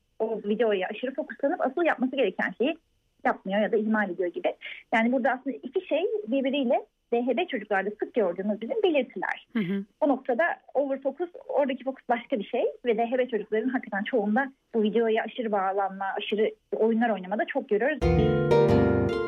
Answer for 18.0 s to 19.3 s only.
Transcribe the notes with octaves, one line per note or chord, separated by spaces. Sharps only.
B1 E2 E3 B3 F4 A#4 B4
D3 A3
G3 F4 A#4
D2 G2 B2 A#3 C4 A#4
A4 F5 C6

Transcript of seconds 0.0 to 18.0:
o videoya aşırı fokuslanıp asıl yapması gereken şeyi yapmıyor ya da ihmal ediyor gibi. Yani burada aslında iki şey birbiriyle DHB çocuklarda sık gördüğümüz bizim belirtiler. Hı hı. O noktada over focus, oradaki fokus başka bir şey ve DHB çocukların hakikaten çoğunda bu videoya aşırı bağlanma, aşırı oyunlar oynamada çok görüyoruz.